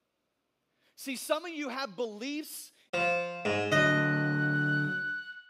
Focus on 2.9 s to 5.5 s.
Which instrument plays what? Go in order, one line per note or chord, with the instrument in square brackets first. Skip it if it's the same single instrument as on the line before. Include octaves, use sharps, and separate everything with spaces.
[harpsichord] F3
G#2
[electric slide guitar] D3 F#3 [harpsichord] D#5 [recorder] F#6